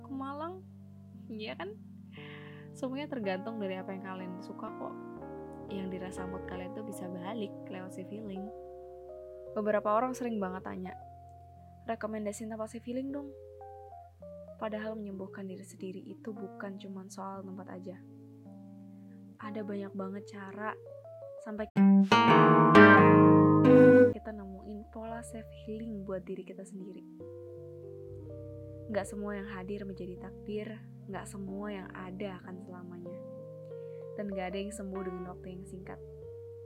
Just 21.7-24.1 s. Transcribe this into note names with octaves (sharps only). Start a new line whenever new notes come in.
G3
A2 A#3
D#3 E3 A3 F#4 G#4 C6
G#2 G3 G4 E5
D#3 F#3
B3 C4 B4